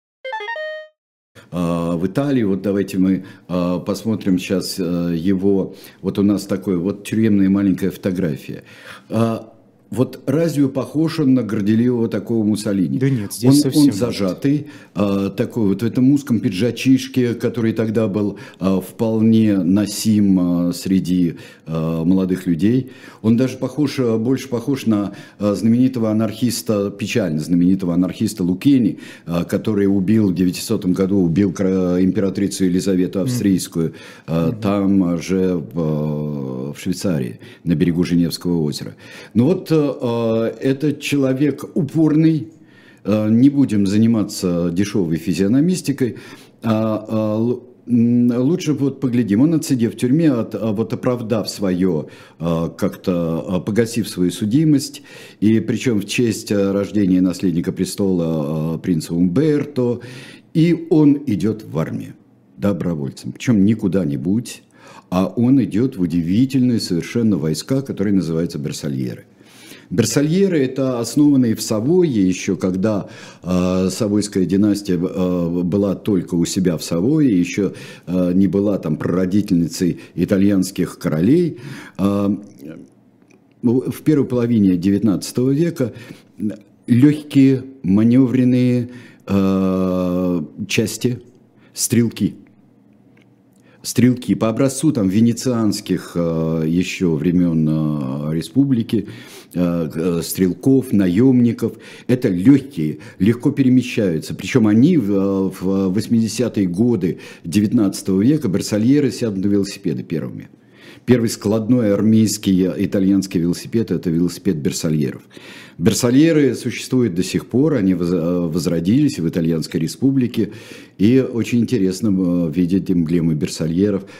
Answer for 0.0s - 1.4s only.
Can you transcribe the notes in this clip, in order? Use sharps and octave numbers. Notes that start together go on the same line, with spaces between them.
C5
A5
G#4
A#5
D#5